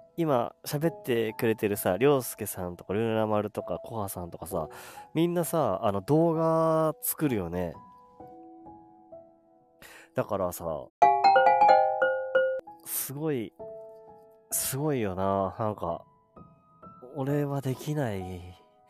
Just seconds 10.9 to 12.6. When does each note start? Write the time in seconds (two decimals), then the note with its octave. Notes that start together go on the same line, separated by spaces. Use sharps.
11.02 G4 F5 G#5
11.24 G5 A#5
11.36 C5
11.46 F5 G#5
11.61 G#5
11.68 C5 D#5 G5
12.02 C5
12.35 C5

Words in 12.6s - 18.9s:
すごい、すごいよな。なんか、俺はできない。